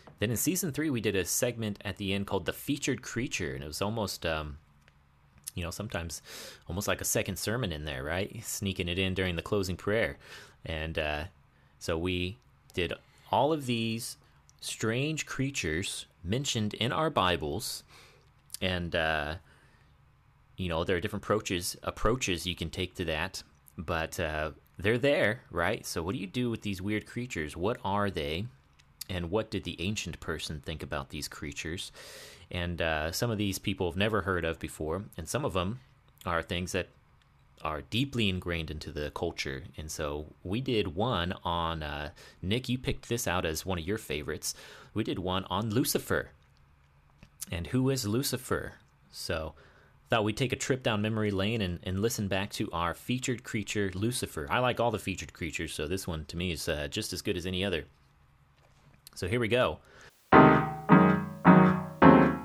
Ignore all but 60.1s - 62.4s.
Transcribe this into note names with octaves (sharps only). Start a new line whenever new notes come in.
C#2 C3 D#3 A3
F#2 D#3 G#3
G#1 F#2 D#3 F#3
D#2 C#3 F#3 A3 C4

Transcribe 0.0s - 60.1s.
then in season three we did a segment at the end called the featured creature, and it was almost. Um, you know, sometimes almost like a second sermon in there, right? Sneaking it in during the closing prayer. And uh, so we did all of these strange creatures mentioned in our Bibles. And, uh, you know, there are different approaches, approaches you can take to that. But uh, they're there, right? So what do you do with these weird creatures? What are they? and what did the ancient person think about these creatures? And uh, some of these people have never heard of before, and some of them are things that are deeply ingrained into the culture. And so we did one on uh, Nick. You picked this out as one of your favorites. We did one on Lucifer. And who is Lucifer? So thought we'd take a trip down memory lane and, and listen back to our featured creature, Lucifer. I like all the featured creatures, so this one to me is uh, just as good as any other. So here we go.